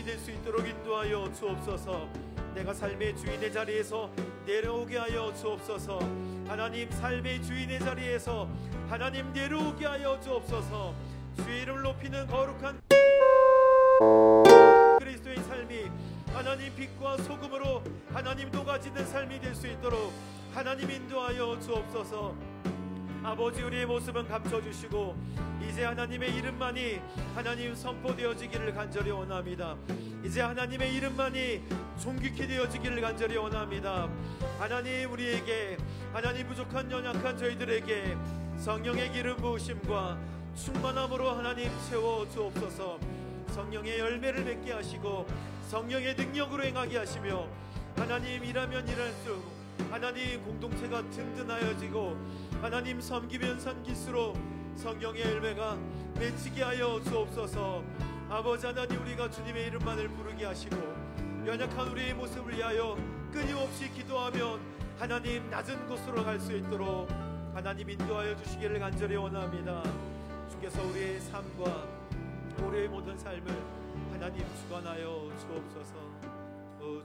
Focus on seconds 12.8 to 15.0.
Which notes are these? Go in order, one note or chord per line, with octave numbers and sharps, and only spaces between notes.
C#5
C5
A2
G4 A#4